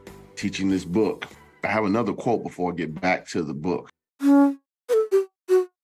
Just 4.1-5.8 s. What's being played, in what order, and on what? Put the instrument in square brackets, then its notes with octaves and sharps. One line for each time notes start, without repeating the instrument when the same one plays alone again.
[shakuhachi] C#4
B4
A4
G4
F#4